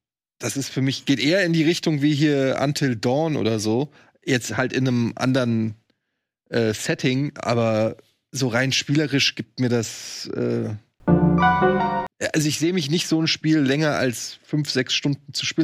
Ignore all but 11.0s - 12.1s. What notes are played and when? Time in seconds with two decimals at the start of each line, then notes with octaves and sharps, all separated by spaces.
11.08 E2 D3 F3 D4
11.38 F#5 B5 D6
11.61 G3 F#4 C5
11.80 F5 A#5